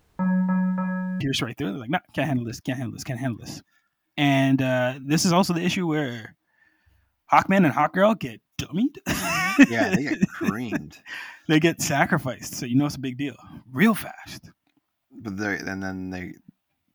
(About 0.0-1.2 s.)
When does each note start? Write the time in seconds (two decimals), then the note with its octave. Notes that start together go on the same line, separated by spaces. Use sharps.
0.19 F#3
0.49 F#3
0.78 F#3